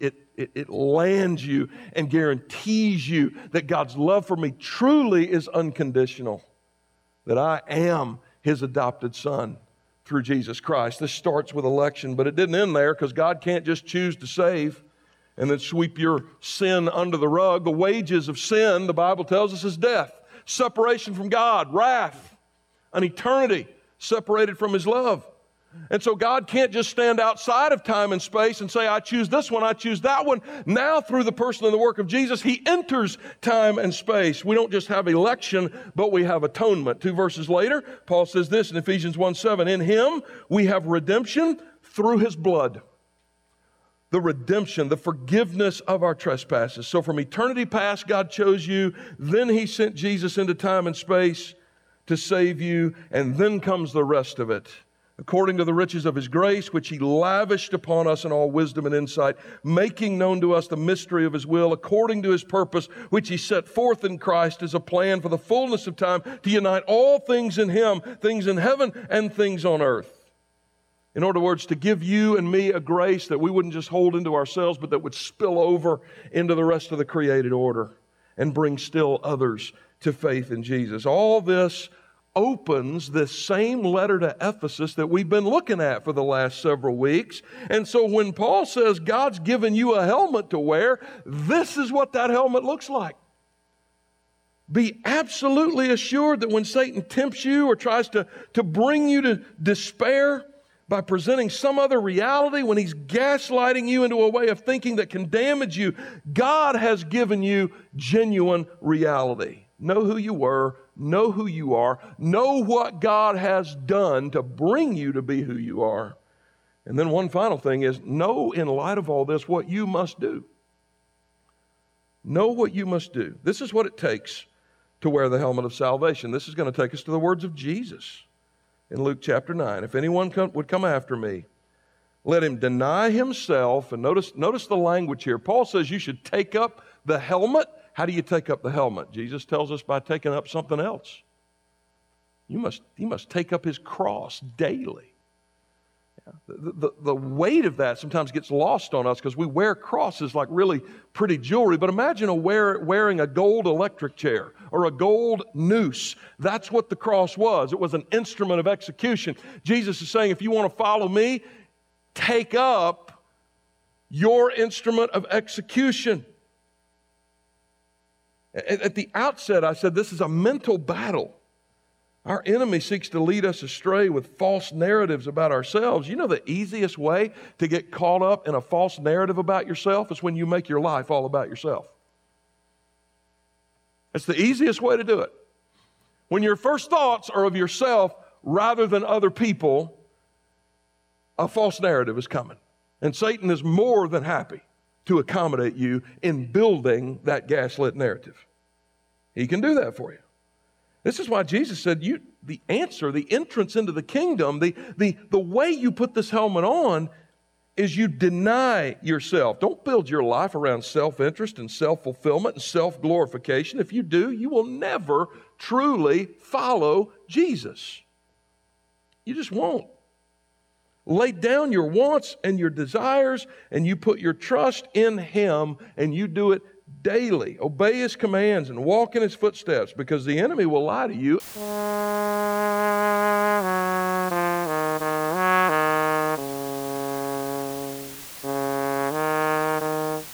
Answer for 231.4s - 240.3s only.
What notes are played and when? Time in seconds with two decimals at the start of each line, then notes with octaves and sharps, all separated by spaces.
231.57 G#3
233.63 F#3
234.31 F3
234.67 D#3
235.01 D#3
235.35 F#3
235.69 D#3
236.38 C#3
238.44 C#3
239.12 D#3
239.81 D#3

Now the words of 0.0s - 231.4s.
It, it, it lands you and guarantees you that God's love for me truly is unconditional, that I am His adopted Son through Jesus Christ. This starts with election, but it didn't end there because God can't just choose to save and then sweep your sin under the rug. The wages of sin, the Bible tells us, is death, separation from God, wrath, an eternity separated from His love. And so God can't just stand outside of time and space and say, I choose this one, I choose that one. Now, through the person and the work of Jesus, He enters time and space. We don't just have election, but we have atonement. Two verses later, Paul says this in Ephesians 1 7 In Him we have redemption through His blood. The redemption, the forgiveness of our trespasses. So from eternity past, God chose you. Then He sent Jesus into time and space to save you. And then comes the rest of it according to the riches of his grace, which he lavished upon us in all wisdom and insight, making known to us the mystery of his will, according to his purpose, which he set forth in Christ as a plan for the fullness of time to unite all things in him, things in heaven and things on earth. In other words, to give you and me a grace that we wouldn't just hold into ourselves, but that would spill over into the rest of the created order and bring still others to faith in Jesus. All this opens this same letter to Ephesus that we've been looking at for the last several weeks. And so when Paul says God's given you a helmet to wear, this is what that helmet looks like. Be absolutely assured that when Satan tempts you or tries to, to bring you to despair by presenting some other reality, when he's gaslighting you into a way of thinking that can damage you, God has given you genuine reality. Know who you were, know who you are, know what God has done to bring you to be who you are. And then one final thing is know in light of all this what you must do. Know what you must do. This is what it takes to wear the helmet of salvation. This is going to take us to the words of Jesus in Luke chapter 9. If anyone come, would come after me, let him deny himself. And notice, notice the language here. Paul says you should take up the helmet how do you take up the helmet? Jesus tells us by taking up something else. You must, you must take up his cross daily. Yeah. The, the, the weight of that sometimes gets lost on us because we wear crosses like really pretty jewelry. But imagine a wear, wearing a gold electric chair or a gold noose. That's what the cross was. It was an instrument of execution. Jesus is saying, if you want to follow me, take up your instrument of execution. At the outset, I said this is a mental battle. Our enemy seeks to lead us astray with false narratives about ourselves. You know, the easiest way to get caught up in a false narrative about yourself is when you make your life all about yourself. It's the easiest way to do it. When your first thoughts are of yourself rather than other people, a false narrative is coming. And Satan is more than happy to accommodate you in building that gaslit narrative. He can do that for you. This is why Jesus said, you, the answer, the entrance into the kingdom, the, the, the way you put this helmet on is you deny yourself. Don't build your life around self interest and self fulfillment and self glorification. If you do, you will never truly follow Jesus. You just won't. Lay down your wants and your desires, and you put your trust in Him, and you do it daily. Obey His commands and walk in His footsteps because the enemy will lie to you,